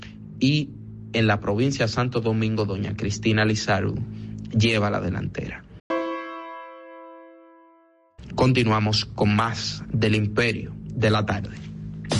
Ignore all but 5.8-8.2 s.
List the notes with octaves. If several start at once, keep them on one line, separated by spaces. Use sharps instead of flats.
E4 C5 C#6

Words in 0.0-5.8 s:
Y en la provincia de Santo Domingo, doña Cristina Lizardo lleva la delantera.